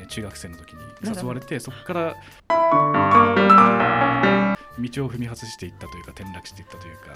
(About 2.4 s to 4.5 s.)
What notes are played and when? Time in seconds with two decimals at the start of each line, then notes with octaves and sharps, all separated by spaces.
2.50 E4 B5
2.72 D3 C#6
2.94 G2
3.11 C#6
3.15 A#3 D6
3.36 G3
3.50 E6
3.58 A#2 D6
3.80 B1
4.01 C#4
4.23 G3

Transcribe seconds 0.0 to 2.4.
ー、中学生の時に誘われてそこから